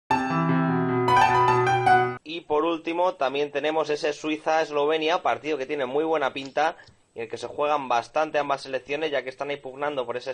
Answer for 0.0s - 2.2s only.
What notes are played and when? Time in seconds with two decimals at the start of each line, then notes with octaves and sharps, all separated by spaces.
0.10 C3 A5
0.30 E3
0.49 C3
0.68 B2
0.89 B2
1.08 B3 B5
1.16 G5
1.21 A5
1.28 B2
1.35 B5
1.48 B2 A5
1.67 B2 G5
1.86 B2 F#5